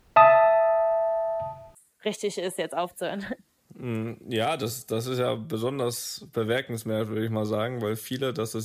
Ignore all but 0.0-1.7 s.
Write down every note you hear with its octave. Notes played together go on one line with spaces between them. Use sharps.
E5 A5 D#6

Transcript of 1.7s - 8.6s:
richtig ist, jetzt aufzuhören. Ja, das, das ist ja besonders bemerkenswert, würde ich mal sagen, weil viele, das ist